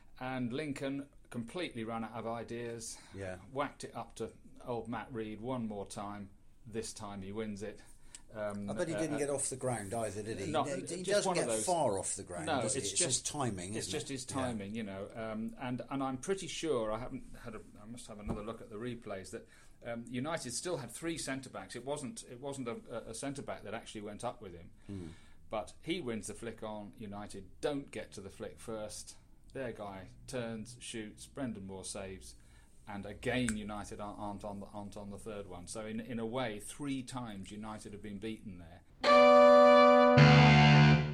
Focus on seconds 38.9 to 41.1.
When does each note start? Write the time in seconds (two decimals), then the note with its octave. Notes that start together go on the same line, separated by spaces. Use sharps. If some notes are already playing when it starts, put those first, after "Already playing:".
39.04 B3 D5
40.17 D2 F5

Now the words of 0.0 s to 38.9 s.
and Lincoln completely ran out of ideas. Yeah. Whacked it up to old Matt Rhead one more time. This time he wins it. Um, I bet he didn't uh, get off the ground either, did he? no, he, he just doesn't get those- far off the ground. No, it's it's just his timing. It's just it? his Yeah. timing, you know. Um, and and I'm pretty sure I haven't had. A, I must have another look at the replays that um, United still had three centre backs. It wasn't it wasn't a, a centre back that actually went up with him, Hmm. but he wins the flick on. United don't get to the flick first. Their guy turns, shoots. Brendan Moore saves. And again, United aren't on the, aren't on the third one. So in in a way, three times United have been beaten there.